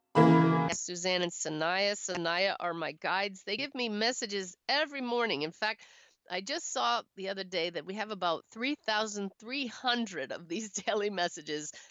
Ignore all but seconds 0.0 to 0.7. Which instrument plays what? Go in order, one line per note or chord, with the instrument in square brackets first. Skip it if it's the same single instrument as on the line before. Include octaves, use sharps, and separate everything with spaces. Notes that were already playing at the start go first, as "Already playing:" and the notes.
[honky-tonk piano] C#3 E3 A#3 E4 B5